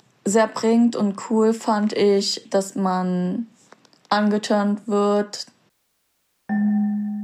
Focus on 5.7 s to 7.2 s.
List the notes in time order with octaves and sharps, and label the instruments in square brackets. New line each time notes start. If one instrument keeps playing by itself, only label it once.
[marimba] G#3